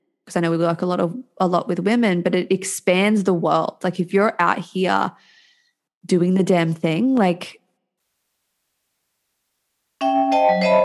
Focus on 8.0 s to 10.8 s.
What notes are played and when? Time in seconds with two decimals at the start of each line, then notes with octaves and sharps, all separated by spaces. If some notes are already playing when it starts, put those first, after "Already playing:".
10.01 C#4 E5 G5
10.32 C5 D#5 G5 A5
10.49 F#3
10.61 C5 C#5 D#5 E5 A5 B5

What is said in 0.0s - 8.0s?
because I know we work a lot of a lot with women, but it expands the world. Like if you're out here doing the damn thing, like